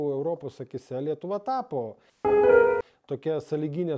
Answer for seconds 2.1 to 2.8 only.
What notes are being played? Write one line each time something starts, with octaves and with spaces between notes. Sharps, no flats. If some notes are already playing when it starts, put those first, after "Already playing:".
G#4
B4
A#4